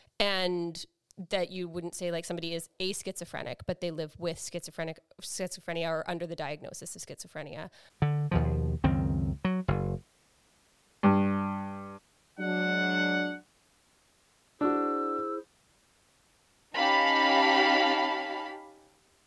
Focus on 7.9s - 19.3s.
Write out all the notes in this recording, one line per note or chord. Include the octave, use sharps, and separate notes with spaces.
D3
D#2 B2 F3
C#2 F#2 D#3 C4
F#3
F#1
G2
F#3 G#3 D4 F#5
D4 E4 F#4 G#4 C5 E6
C#4 D#4 G4 F5 A5 B5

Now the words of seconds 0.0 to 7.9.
and that you wouldn't say like somebody is a schizophrenic, but they live with schizophrenic schizophrenia or under the diagnosis of schizophrenia.